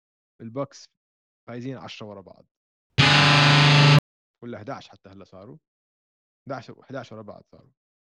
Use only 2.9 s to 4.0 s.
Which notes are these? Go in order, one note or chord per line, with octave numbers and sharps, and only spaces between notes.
D3 G#4